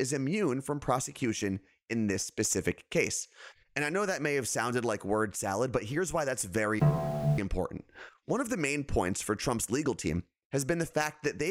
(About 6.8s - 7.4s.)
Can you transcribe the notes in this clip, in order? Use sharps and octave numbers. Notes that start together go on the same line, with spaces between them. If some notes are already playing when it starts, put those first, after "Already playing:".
D2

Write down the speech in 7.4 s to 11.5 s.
important. One of the main points for Trump's legal team has been the fact that they